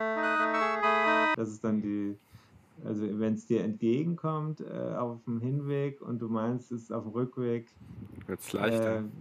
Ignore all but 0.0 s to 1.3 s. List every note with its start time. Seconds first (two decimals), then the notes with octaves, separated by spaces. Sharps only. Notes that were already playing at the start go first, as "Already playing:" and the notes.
Already playing: A3
0.16 D#4
0.23 D#6 F#6
0.39 A3
0.54 C#6 E6
0.61 G#4
0.83 A3 B5 D#6
1.06 D#4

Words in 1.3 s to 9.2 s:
Das ist dann die, also wenn es dir entgegenkommt äh, auf dem Hinweg und du meinst, es ist auf dem Rückweg, wird es leichter.